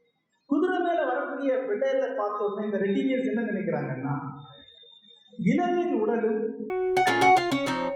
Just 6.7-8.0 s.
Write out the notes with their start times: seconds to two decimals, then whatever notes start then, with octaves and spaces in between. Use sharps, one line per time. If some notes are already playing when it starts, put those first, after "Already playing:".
Already playing: F#4
6.97 F#5
7.07 A#2 A3 C#4 F4 F5
7.21 F#4 F#5
7.37 F4 F5
7.51 C#4 C#5
7.66 F3 C4 D#4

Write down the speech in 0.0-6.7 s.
குதிரை மேல வரக்கூடிய வெள்ளையர்களை பார்த்தோம்னா இந்த ரெட்டினியர்ஸ் என்ன நினைக்கிறாங்கன்னா விலங்கின் உடலும்